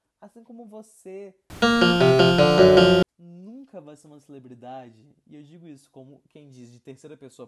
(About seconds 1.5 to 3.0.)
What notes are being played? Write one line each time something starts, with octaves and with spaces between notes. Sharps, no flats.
A#3
F3
C3
F3
D3
F#2
F3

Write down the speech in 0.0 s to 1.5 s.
Assim como você